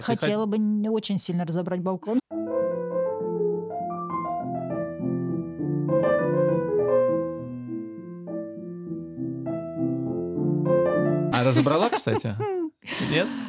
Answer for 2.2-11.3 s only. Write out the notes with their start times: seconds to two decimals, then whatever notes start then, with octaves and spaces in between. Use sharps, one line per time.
2.31 A2 E5
2.46 B4
2.51 C5
2.61 F3
2.71 B4
2.91 G#2 C5
3.05 A4
3.20 F3 A4
3.35 G#4
3.50 G#2 A4
3.70 F5
3.80 F3
3.90 D6
4.10 E2 C6
4.25 F5
4.40 C3 F3 F5
4.55 E5
4.69 E2 D5
4.99 C3 F3
5.29 E2
5.59 D3 F3
5.88 E2 C5
5.99 C5
6.03 D5
6.18 D3 F3 B4
6.33 C5
6.48 E2 B4
6.68 G#4
6.78 B2 D5
6.88 C5
7.08 E2
7.37 B2
7.67 A2
7.97 F3
8.27 A2 D5
8.56 F3
8.86 E2
9.16 C3 E3
9.46 E2 E5
9.76 C3 E3
10.06 F2
10.36 D3 F3
10.65 F2 C5
10.86 D5
10.95 D3 F3
11.05 E5